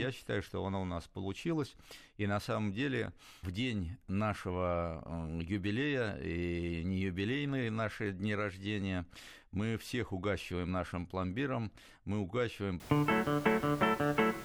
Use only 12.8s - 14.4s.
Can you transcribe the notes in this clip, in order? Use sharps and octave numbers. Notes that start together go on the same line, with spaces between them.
D3
F#3 A3 E4 A4
D3
F#3 A3 E4 A4
D3
F#3 A3 E4 A4
D3
F#3 A3 E4 A4